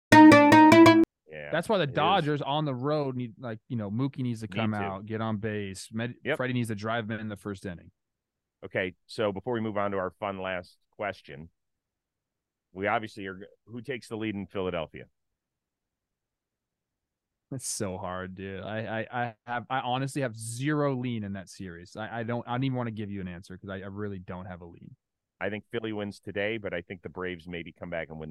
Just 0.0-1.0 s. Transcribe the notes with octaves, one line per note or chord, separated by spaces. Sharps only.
D#4
D4
D#4
E4
E4